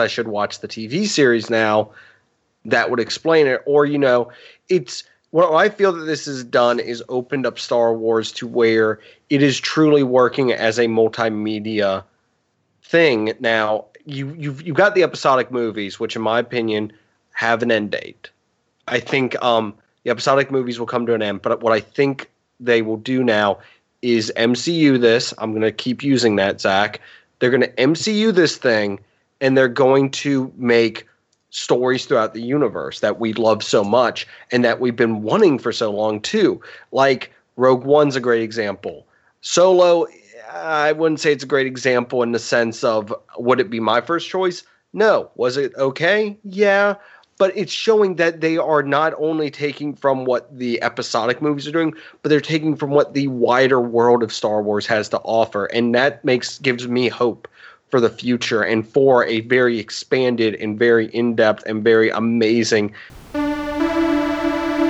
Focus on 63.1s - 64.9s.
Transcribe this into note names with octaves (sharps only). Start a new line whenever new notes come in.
D4
E4